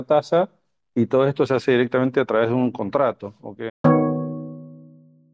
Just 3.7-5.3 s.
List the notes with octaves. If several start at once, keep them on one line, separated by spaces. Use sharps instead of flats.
D#3 B3 C#5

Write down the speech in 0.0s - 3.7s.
tasa y todo esto se hace directamente a través de un contrato, ¿okay?